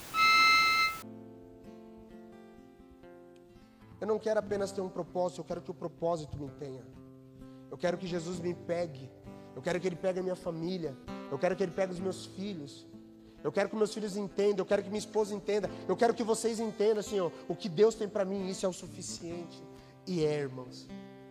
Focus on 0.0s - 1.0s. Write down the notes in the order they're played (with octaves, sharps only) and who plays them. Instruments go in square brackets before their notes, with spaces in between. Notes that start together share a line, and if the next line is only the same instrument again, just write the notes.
[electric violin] E6 C7